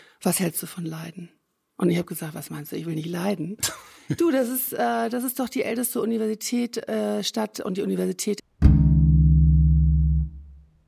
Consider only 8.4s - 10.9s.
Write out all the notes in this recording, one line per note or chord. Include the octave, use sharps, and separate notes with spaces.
C#2 D#3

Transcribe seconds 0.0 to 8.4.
was hältst du von Leiden? Und ich habe gesagt, was meinst du, ich will nicht leiden. du, das ist, äh, das ist doch die älteste Universität äh, Stadt und die Universität